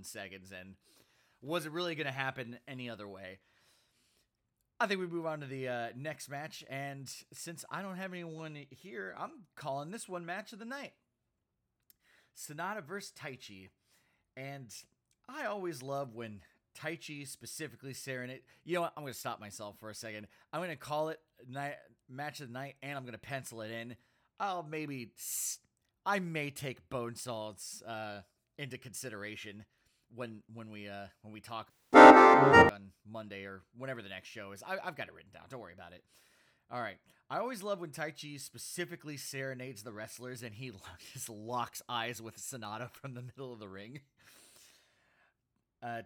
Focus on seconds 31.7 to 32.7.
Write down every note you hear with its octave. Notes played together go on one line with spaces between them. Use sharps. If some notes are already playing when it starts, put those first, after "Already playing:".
C4 D4 D#4 G4 A4 F5
F4 G4 A4
C#3
F2 A2 A#4 A#5